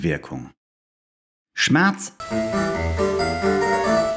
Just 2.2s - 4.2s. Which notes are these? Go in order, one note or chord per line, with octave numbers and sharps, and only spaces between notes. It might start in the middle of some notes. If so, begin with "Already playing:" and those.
Already playing: E5
A2
E3 G3
E2
D3 G3
E2 F5
D3 G3
G2 A#4
C#5
E3 A3 D5
E5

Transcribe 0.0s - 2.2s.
Wirkung. Schmerz